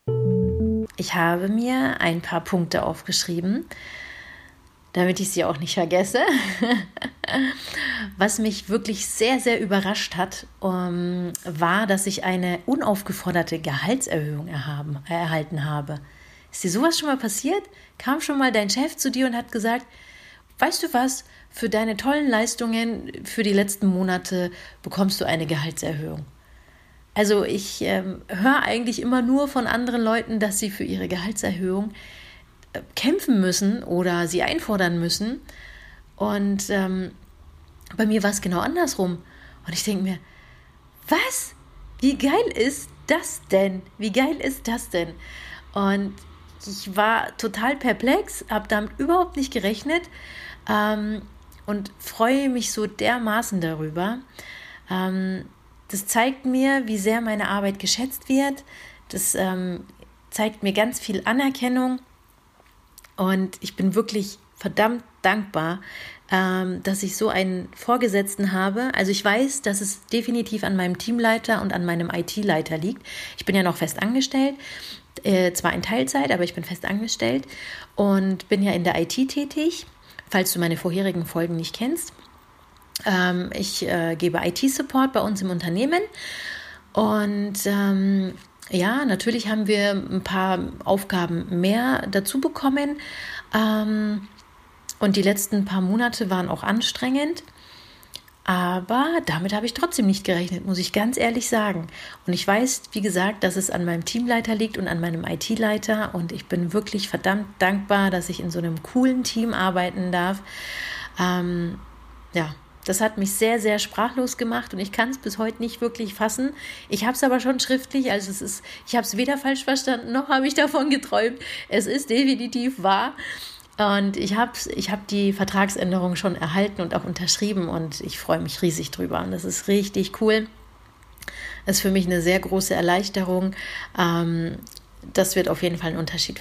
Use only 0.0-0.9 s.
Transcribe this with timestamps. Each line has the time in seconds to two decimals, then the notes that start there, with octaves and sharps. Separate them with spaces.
0.08 B2 A4
0.25 F#3
0.43 E2
0.60 A3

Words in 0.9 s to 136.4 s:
ich habe mir ein paar Punkte aufgeschrieben, damit ich sie auch nicht vergesse. Was mich wirklich sehr, sehr überrascht hat, um, ähm, war, dass ich eine unaufgeforderte Gehaltserhöhung erhaben, erhalten habe. Ist dir sowas schon mal passiert? Kam schon mal dein Chef zu dir und hat gesagt, weißt du was, für deine tollen Leistungen für die letzten Monate bekommst du eine Gehaltserhöhung. Also ich ähm, höre eigentlich immer nur von anderen Leuten, dass sie für ihre Gehaltserhöhung äh, kämpfen müssen oder sie einfordern müssen. Und ähm, bei mir war es genau andersrum. Und ich denke mir, was? Wie geil ist das denn? Wie geil ist das denn? Und ich war total perplex, habe damit überhaupt nicht gerechnet ähm, und freue mich so dermaßen darüber. Ähm, das zeigt mir, wie sehr meine Arbeit geschätzt wird. Das ähm, zeigt mir ganz viel Anerkennung. Und ich bin wirklich verdammt dankbar, ähm, dass ich so einen Vorgesetzten habe. Also ich weiß, dass es definitiv an meinem Teamleiter und an meinem IT-Leiter liegt. Ich bin ja noch fest angestellt, äh, zwar in Teilzeit, aber ich bin fest angestellt und bin ja in der IT tätig, falls du meine vorherigen Folgen nicht kennst. Ähm, ich äh, gebe IT-Support bei uns im Unternehmen und ähm, ja, natürlich haben wir ein paar Aufgaben mehr dazu bekommen. Ähm, und die letzten paar Monate waren auch anstrengend. Aber damit habe ich trotzdem nicht gerechnet, muss ich ganz ehrlich sagen. Und ich weiß, wie gesagt, dass es an meinem Teamleiter liegt und an meinem IT-Leiter. Und ich bin wirklich verdammt dankbar, dass ich in so einem coolen Team arbeiten darf. Ähm, ja, das hat mich sehr, sehr sprachlos gemacht und ich kann es bis heute nicht wirklich fassen. Ich habe es aber schon schriftlich, also es ist, ich habe es weder falsch verstanden noch habe ich davon geträumt. Es ist definitiv wahr. Und ich habe ich hab die Vertragsänderung schon erhalten und auch unterschrieben und ich freue mich riesig drüber. Und das ist richtig cool. Das ist für mich eine sehr große Erleichterung. Ähm, das wird auf jeden Fall einen Unterschied